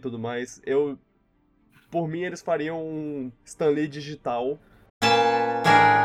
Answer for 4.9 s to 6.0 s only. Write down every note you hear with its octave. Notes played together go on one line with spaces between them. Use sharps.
A#2 C#4 B4 A5
A2 G#3 C#4 D4 G#4 A#4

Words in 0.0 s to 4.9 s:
tudo mais, eu. Por mim, eles fariam um Stanley digital